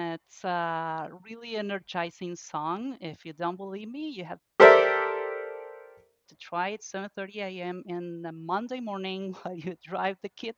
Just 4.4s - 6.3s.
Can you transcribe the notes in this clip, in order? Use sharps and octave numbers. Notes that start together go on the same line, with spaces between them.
G4 A4 A#4 C5 D5 E5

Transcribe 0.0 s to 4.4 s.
it's a really energizing song. If you don't believe me, you have